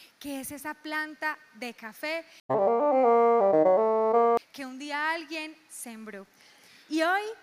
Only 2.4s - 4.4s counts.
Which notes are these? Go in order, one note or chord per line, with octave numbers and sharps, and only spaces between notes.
C3
A3
G3
A#3
D4
C4
A#3
G3
D#3
F#3
A3
A#3